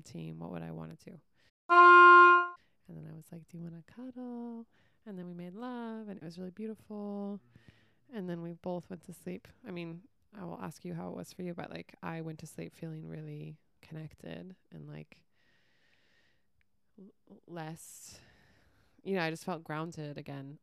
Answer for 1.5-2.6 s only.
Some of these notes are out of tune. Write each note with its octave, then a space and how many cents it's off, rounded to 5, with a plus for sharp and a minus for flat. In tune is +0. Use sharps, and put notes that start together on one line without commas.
F4 +15